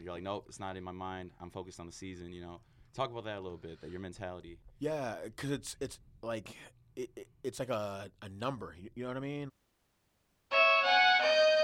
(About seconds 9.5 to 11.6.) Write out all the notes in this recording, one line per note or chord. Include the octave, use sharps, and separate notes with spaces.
C#5 E5
F#5 G#5
D#5 G6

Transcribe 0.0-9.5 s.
You're like, nope, it's not in my mind. I'm focused on the season. You know, talk about that a little bit. That your mentality. Yeah, because it's it's like it, it- it's like a, a number. You know what I mean?